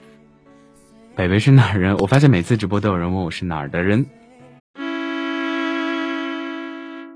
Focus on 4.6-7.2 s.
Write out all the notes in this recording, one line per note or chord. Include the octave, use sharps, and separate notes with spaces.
C#4 E4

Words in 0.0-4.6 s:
北北是哪儿人？我发现每次直播都有人问我是哪儿的人。